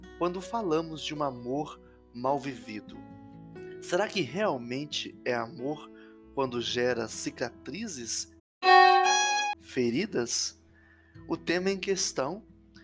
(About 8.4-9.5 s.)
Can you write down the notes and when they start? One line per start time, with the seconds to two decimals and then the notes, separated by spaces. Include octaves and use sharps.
8.63 F#4 G5
9.03 G#5